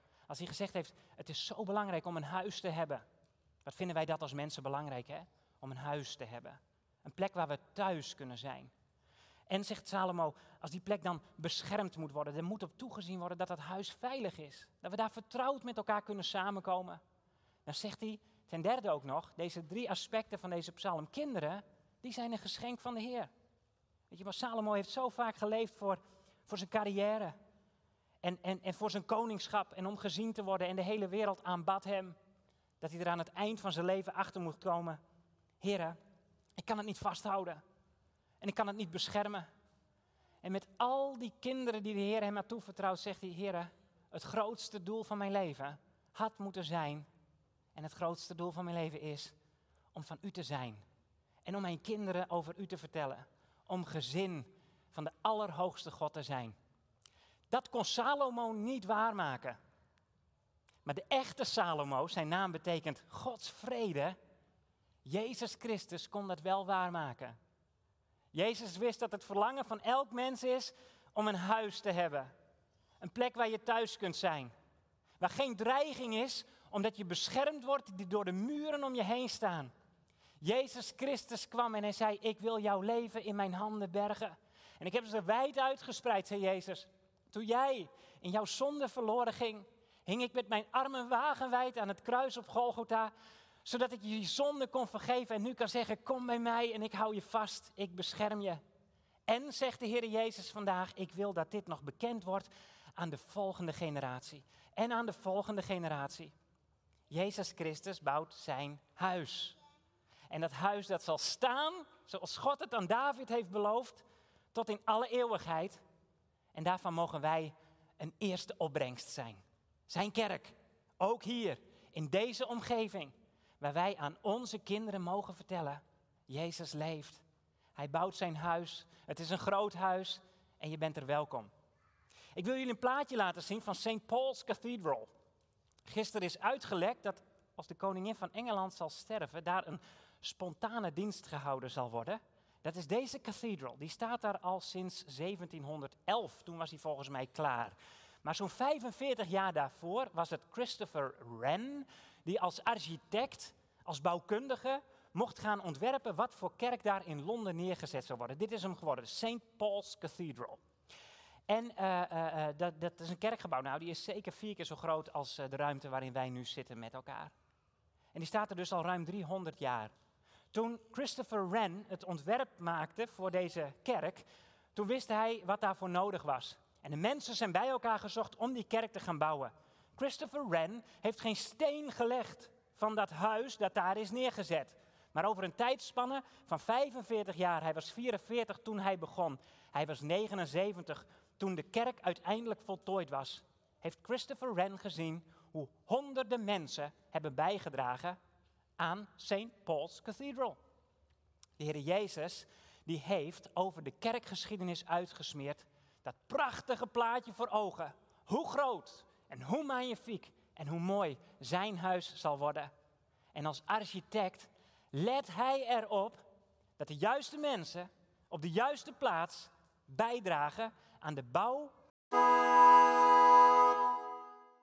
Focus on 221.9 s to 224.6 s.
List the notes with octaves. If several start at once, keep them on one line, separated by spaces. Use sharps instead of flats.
B3 E4 G#4